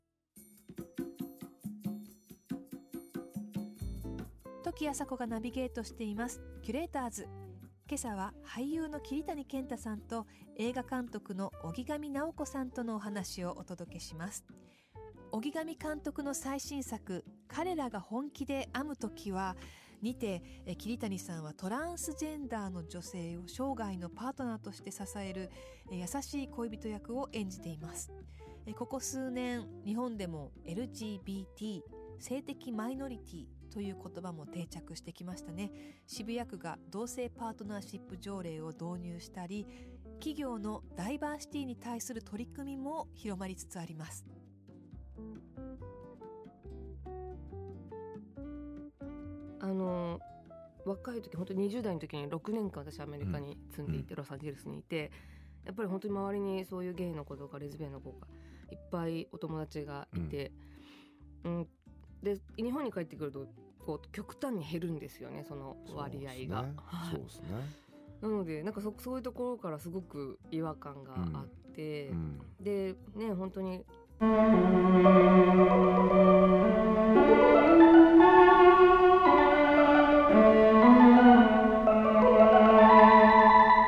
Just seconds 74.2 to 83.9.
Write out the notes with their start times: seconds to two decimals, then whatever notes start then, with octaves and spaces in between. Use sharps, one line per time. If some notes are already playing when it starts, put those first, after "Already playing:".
Already playing: A3
74.53 F#3
75.05 D5
75.58 D5
75.71 B4
75.84 D5
75.97 B4
76.10 F#3 D5
76.63 A3
77.15 D4 F#4
77.28 A4
77.41 B4
77.55 E5
77.68 E4 E5
77.80 A5
77.94 F#5
78.20 F#4 A5
79.25 D4 B5
79.38 A5
79.52 F#5
79.64 F#5
79.77 E5
79.95 F#5
80.12 D5
80.30 A3
80.82 B3 B5
81.00 A5
81.17 F#5
81.34 A3
81.87 A3 E5
82.05 D5
82.22 B4
82.40 E5
82.53 F#5
82.66 E5
82.78 A5
82.89 B5
82.99 A5
83.10 B5
83.19 A5
83.30 B5
83.39 A5
83.50 B5
83.60 A5
83.70 B5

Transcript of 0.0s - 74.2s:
時あさこがナビゲートしていますキュレーターズ。今朝は俳優の桐谷健太さんと映画監督の荻上直子さんとのお話をお届けします。荻上監督の最新作「彼らが本気で編む時は」にて桐谷さんはトランスジェンダーの女性を生涯のパートナーとして支える優しい恋人役を演じています。ここ数年日本でも LGBT 性的マイノリティという言葉も定着してきましたね。渋谷区が同性パートナーシップ条例を導入したり企業のダイバーシティに対する取り組みも広まりつつあります。あの 若い時本当に20代の時に6年間私アメリカに住んでいて、うん、ロサンゼルスにいて やっぱり本当に周りにそういうゲイの子とかレズビアンの子がいっぱいお友達がいて、うん、うん、で日本に帰ってくるとこう極端に減るんですよねその割合が。そうですね。なのでなんかそそういうところからすごく違和感があって、うん、でね本当に